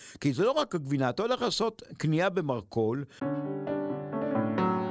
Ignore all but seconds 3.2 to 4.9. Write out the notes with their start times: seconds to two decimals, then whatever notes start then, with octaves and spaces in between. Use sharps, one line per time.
3.21 D3 C#4
3.45 G3
3.67 G3 D4
3.90 D3
4.12 A3 C#4
4.22 D4
4.31 A2 C#4
4.58 F#3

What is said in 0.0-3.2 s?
כי זה לא רק הגבינה, אתה הולך לעשות קנייה במרכול,